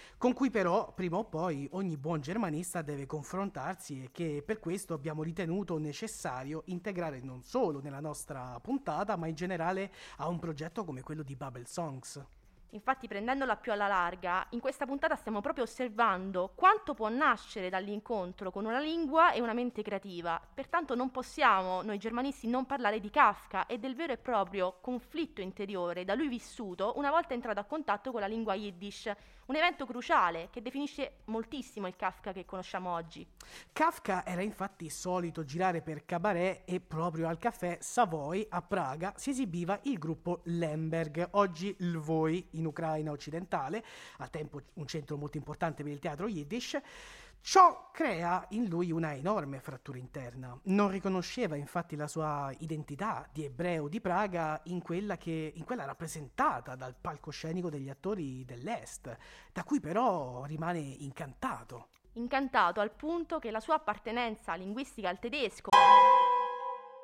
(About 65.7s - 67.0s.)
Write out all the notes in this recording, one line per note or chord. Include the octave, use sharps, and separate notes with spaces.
B4 C5 G#5 C6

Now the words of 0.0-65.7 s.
con cui però prima o poi ogni buon germanista deve confrontarsi e che per questo abbiamo ritenuto necessario integrare non solo nella nostra puntata, ma in generale a un progetto come quello di Bubble Songs. Infatti, prendendola più alla larga, in questa puntata stiamo proprio osservando quanto può nascere dall'incontro con una lingua e una mente creativa. Pertanto non possiamo, noi germanisti, non parlare di Kafka e del vero e proprio conflitto interiore da lui vissuto una volta entrato a contatto con la lingua Yiddish, un evento cruciale che definisce moltissimo il Kafka che conosciamo oggi. Kafka era infatti solito girare per cabaret e proprio al caffè Savoy a Praga si esibiva il gruppo Lemberg, oggi Lvoi in Ucraina occidentale, al tempo un centro molto importante per il teatro Yiddish. Ciò crea in lui una enorme frattura interna. Non riconosceva infatti la sua identità di ebreo di Praga in quella, che, in quella rappresentata dal palcoscenico degli attori dell'Est, da cui però rimane incantato incantato al punto che la sua appartenenza linguistica al tedesco,